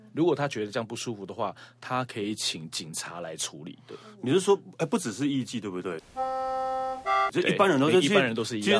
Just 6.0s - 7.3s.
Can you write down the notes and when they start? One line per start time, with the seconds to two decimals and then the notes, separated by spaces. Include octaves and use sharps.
6.16 C4
7.06 G4 E5 F5